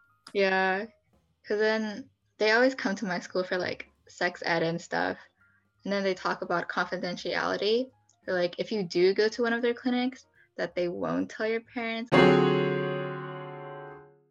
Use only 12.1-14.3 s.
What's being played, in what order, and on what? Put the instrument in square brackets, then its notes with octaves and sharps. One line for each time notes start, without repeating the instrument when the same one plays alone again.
[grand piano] D3 F#3 C4 F4 G#4 C#5